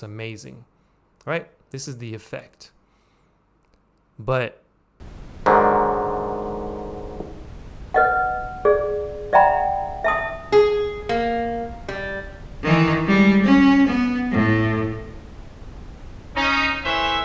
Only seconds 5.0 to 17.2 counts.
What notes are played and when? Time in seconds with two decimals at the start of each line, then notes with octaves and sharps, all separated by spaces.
5.46 G#2 D3 D#3 F#3
7.94 B4 D#5 F#5
8.65 G#4 D5
9.33 D5 E5 F#5 G5 A#5 B5
10.04 E5 A5 D#6
10.52 G#4
11.09 A#3
11.88 G3
12.63 D#3 E3
13.07 G3 G#3
13.43 C#4
13.87 B3
14.32 A2
16.36 C#4 D#4
16.84 E3 A3 C5 C#5 E5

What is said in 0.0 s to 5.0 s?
amazing right? This is the effect. But